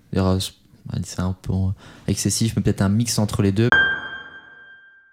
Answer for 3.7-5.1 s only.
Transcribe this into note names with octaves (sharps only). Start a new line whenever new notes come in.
G6